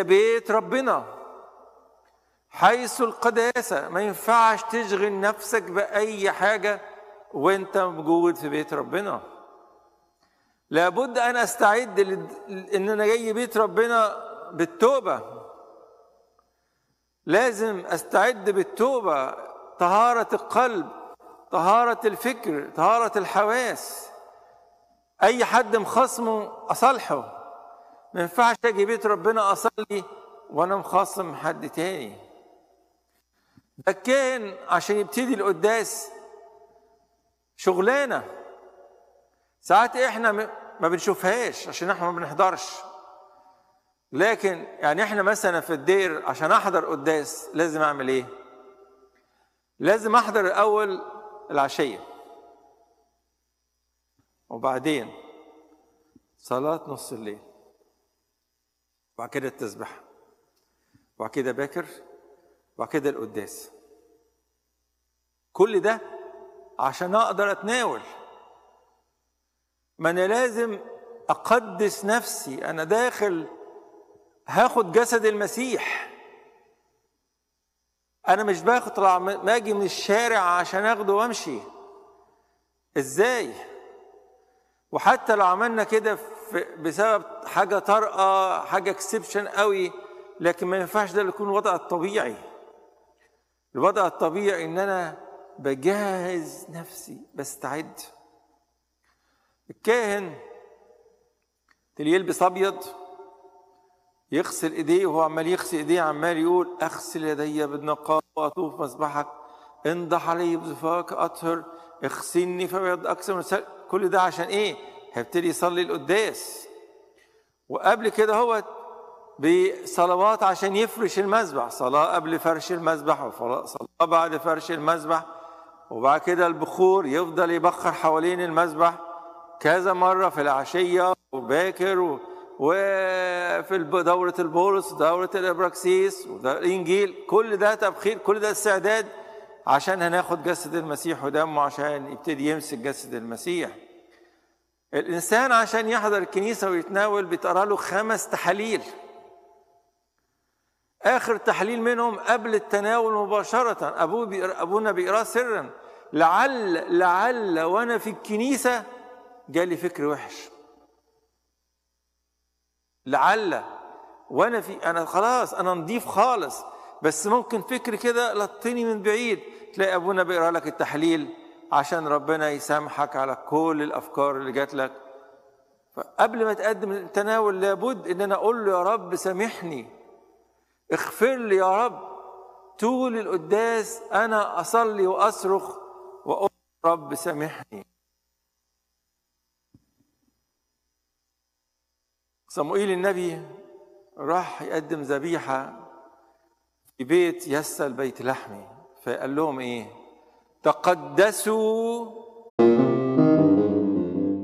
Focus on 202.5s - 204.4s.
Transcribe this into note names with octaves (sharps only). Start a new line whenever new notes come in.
A#2
C3
D#3
G2
G#2
G2
G2
F2
G2